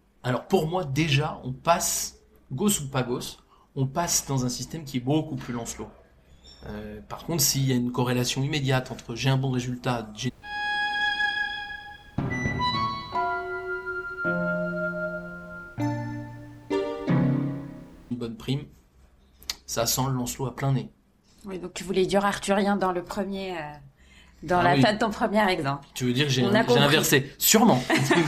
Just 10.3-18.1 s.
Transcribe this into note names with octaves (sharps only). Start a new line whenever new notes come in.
G#5 G#6
C3 E3 G3
B2 B6
G2 A#2 G3
D#2 B5
A2 C#6
F#4 F5 B5 F6
F3 D#5
A#2 D4 A5
D4 G4 A#4 D5
C#3 E3 F3 B3 C#4 D#4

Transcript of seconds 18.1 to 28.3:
une bonne prime, ça sent le Lancelot à plein nez. Oui, donc tu voulais dire arthurien dans le premier, euh, dans Ah la oui. fin de ton premier exemple. Tu veux dire que j'ai inversé Sûrement.